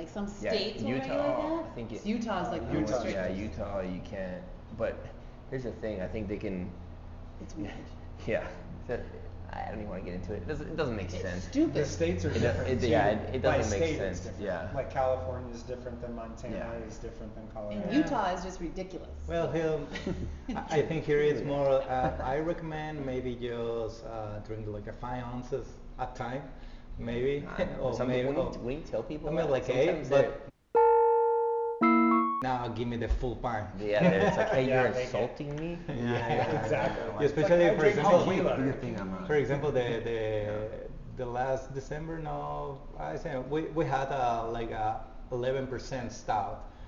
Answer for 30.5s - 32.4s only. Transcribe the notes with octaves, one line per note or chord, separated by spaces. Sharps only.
A#4 A5
A#3 E4 E6 C7
C#6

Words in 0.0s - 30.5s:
Like some Yeah, states will Utah, regulate that. I think it- Utah's like the Utah, most Yeah, strict. Utah, you can't. But here's the thing. I think they can. It's weird. Yeah. that- I don't even want to get into it. It doesn't, it doesn't make It's sense. stupid. The states are It- different. it- too. yeah, it- it By doesn't make state, sense, It's different. yeah. Like California is different than Montana Yeah. is different than Colorado. And Utah is just ridiculous. well, here, I I think here it's more. Uh, I recommend maybe just uh, drink like a five ounces at time, maybe. or Some maybe. when, you, or- when you tell people I that, mean like eight, sometimes they're- but